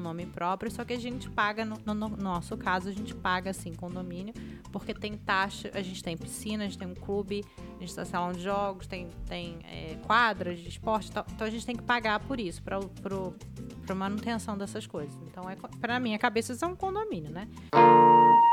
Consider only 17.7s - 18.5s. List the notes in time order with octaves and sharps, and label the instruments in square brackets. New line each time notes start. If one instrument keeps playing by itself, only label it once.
[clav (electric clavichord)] D3 F3 A#3 F4 [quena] A#5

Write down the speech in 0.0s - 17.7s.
nome próprio, só que a gente paga, no, no, no nosso caso, a gente paga assim condomínio, porque tem taxa, a gente tem piscina, a gente tem um clube, a gente tem salão de jogos, tem, tem é, quadras de esporte, então a gente tem que pagar por isso, para para manutenção dessas coisas. Então, é, para minha cabeça, isso é um condomínio, né?